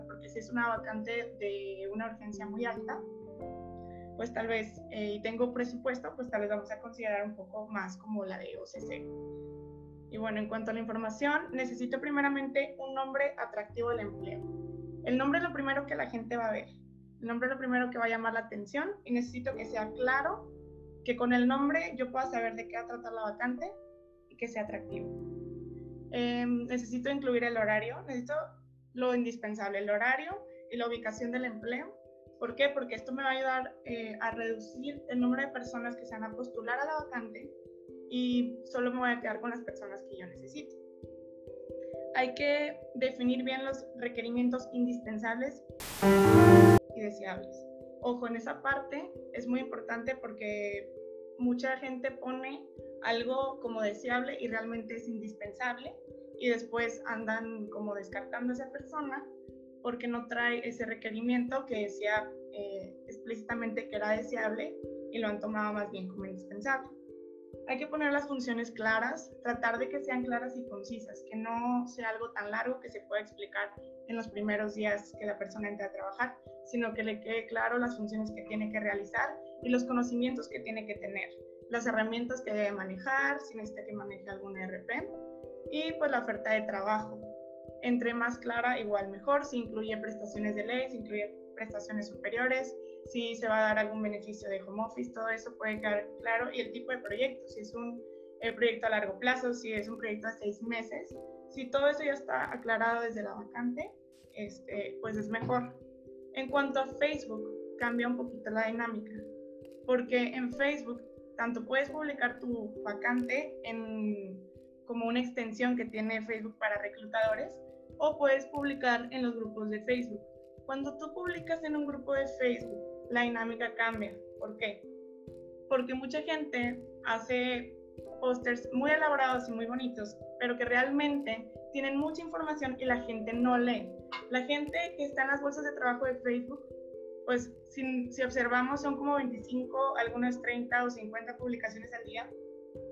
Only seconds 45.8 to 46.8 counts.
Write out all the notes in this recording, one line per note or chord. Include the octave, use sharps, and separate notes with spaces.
G3 G4
A2
F4
G3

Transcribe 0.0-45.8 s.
Porque si es una vacante de una urgencia muy alta, pues tal vez, eh, y tengo presupuesto, pues tal vez vamos a considerar un poco más como la de OCC. Y bueno, en cuanto a la información, necesito primeramente un nombre atractivo del empleo. El nombre es lo primero que la gente va a ver. El nombre es lo primero que va a llamar la atención y necesito que sea claro, que con el nombre yo pueda saber de qué va a tratar la vacante y que sea atractivo. Em, necesito incluir el horario, necesito lo indispensable, el horario y la ubicación del empleo. ¿Por qué? Porque esto me va a ayudar eh, a reducir el número de personas que se van a postular a la vacante y solo me voy a quedar con las personas que yo necesito. Hay que definir bien los requerimientos indispensables